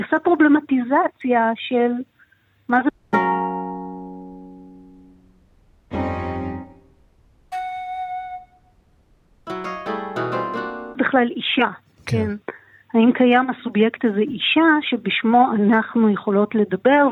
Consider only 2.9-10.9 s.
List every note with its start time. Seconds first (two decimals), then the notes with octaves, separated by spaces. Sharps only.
3.13 F#3 C#4 A#4 F5
5.91 G1 F2 G3 C4 C#4 D#4
7.52 F#5
9.47 F#3 E4
9.64 C#5 D#5 F5
9.86 G3 A3 E4 G#4
10.16 B2 E3 D#4 F#4
10.32 G3 C4 F4 C5
10.54 A#3 D4 F#4